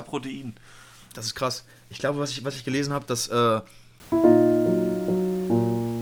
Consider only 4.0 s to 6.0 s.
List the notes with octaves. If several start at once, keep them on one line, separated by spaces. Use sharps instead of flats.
E4
A#2 D#4 F4
F#3
F#3
A#2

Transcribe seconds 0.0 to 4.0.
Protein. Das ist krass. Ich glaube, was ich, was ich gelesen habe, dass äh,